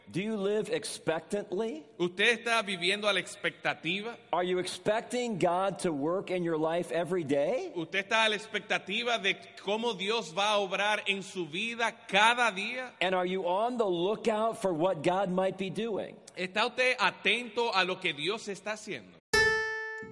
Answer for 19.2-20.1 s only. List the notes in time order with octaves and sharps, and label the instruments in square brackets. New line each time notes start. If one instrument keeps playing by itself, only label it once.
[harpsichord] A4